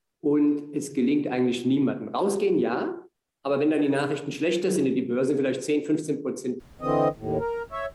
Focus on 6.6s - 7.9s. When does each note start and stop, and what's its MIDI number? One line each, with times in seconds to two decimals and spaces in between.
6.81 7.08 50
6.81 7.08 52
6.81 7.08 60
6.81 7.08 75
7.17 7.38 39
7.17 7.38 45
7.39 7.62 70
7.72 7.86 73
7.72 7.86 76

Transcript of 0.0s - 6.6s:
und es gelingt eigentlich niemandem. Rausgehen, ja, aber wenn dann die Nachrichten schlechter sind die Börse vielleicht 10, 15 Prozent